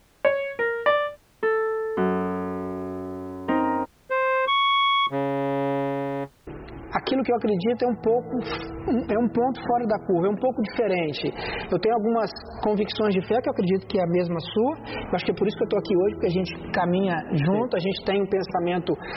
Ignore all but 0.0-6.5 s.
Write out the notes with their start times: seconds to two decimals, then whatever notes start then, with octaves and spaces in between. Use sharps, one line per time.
0.25 C#5
0.59 A#4
0.86 D5
1.43 A4
1.97 F#2
3.48 C4 D#4 A#4
4.10 C5
4.47 C#6
5.11 C#3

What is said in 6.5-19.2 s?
aquilo que eu acredito é um pouco é um ponto fora da curva, é um pouco diferente. Eu tenho algumas convicções de fé que eu acredito que é a mesma sua. Eu acho que é por isso que eu estou aqui hoje, porque a gente caminha junto, a gente tem um pensamento